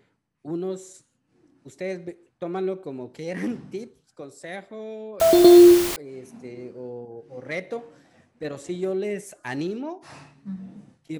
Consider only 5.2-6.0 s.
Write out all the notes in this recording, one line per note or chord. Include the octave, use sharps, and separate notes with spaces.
E5
F4
F4